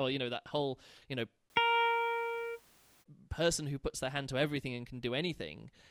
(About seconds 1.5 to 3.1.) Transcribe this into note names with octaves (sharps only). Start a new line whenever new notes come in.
A#4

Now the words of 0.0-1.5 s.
Or you know, that whole you know